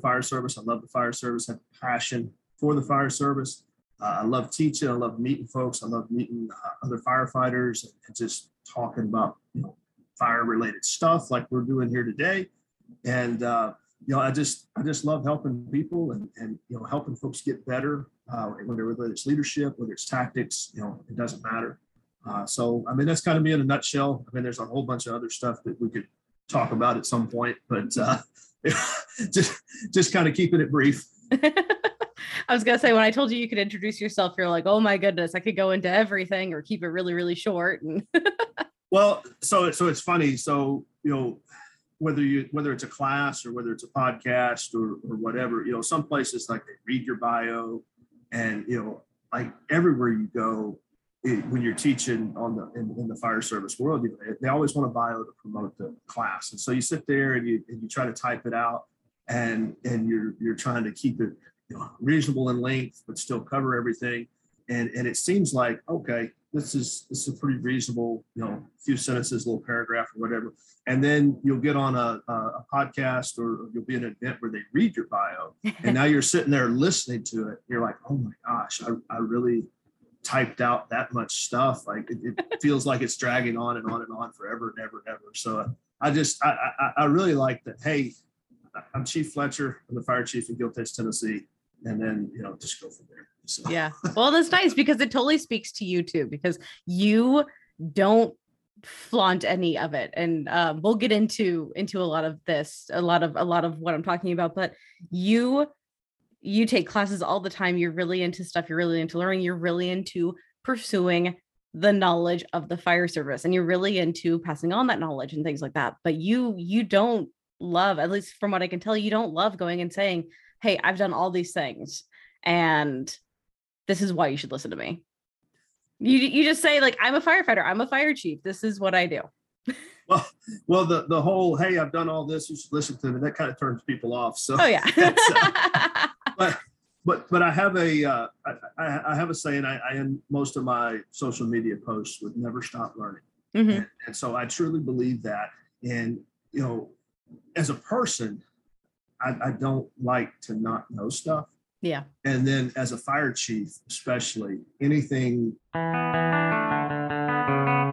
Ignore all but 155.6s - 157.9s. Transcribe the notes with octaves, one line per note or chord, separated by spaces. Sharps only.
E3
B3
E3
D4
A3
D3
D3
D3
B3
C#3
B3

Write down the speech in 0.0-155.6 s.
fire service. I love the fire service. I have passion for the fire service. Uh, I love teaching. I love meeting folks. I love meeting uh, other firefighters and, and, just talking about you know fire related stuff like we're doing here today. And uh, you know, I just I just love helping people and and you know helping folks get better. Uh, whether whether it's leadership, whether it's tactics, you know, it doesn't matter. Uh, so I mean, that's kind of me in a nutshell. I mean, there's a whole bunch of other stuff that we could talk about at some point, but uh, just just kind of keeping it brief. I was gonna say when I told you you could introduce yourself, you're like, oh my goodness, I could go into everything or keep it really, really short. well, so so it's funny. So you know, whether you whether it's a class or whether it's a podcast or or whatever, you know, some places like they read your bio, and you know, like everywhere you go, it, when you're teaching on the in, in, the fire service world, you, they always want a bio to promote the class, and so you sit there and you and you try to type it out, and and you're you're trying to keep it you know, reasonable in length, but still cover everything, and and it seems like okay, this is this is a pretty reasonable, you know, a few sentences, a little paragraph or whatever, and then you'll get on a, a, a podcast or you'll be in an event where they read your bio, and now you're sitting there listening to it, you're like, oh my gosh, I, I really typed out that much stuff. Like it, it feels like it's dragging on and on and on forever and ever and ever. So I just I, I, I really like that. Hey, I'm Chief Fletcher. I'm the fire chief in Edge, Tennessee, and then you know just go from there. So. Yeah, well, that's nice because it totally speaks to you too because you don't flaunt any of it and um, we'll get into into a lot of this a lot of a lot of what i'm talking about but you you take classes all the time you're really into stuff you're really into learning you're really into pursuing the knowledge of the fire service and you're really into passing on that knowledge and things like that but you you don't love at least from what i can tell you don't love going and saying hey i've done all these things and this is why you should listen to me. You you just say like i'm a firefighter i'm a fire chief this is what i do. Well well the the whole hey i've done all this you should listen to me that kind of turns people off so oh yeah. uh, but but but I have a uh, I, I have a saying. I, I end most of my social media posts with "never stop learning," mm-hmm. and, and so I truly believe that. And you know, as a person, I, I don't like to not know stuff. Yeah. And then as a fire chief, especially anything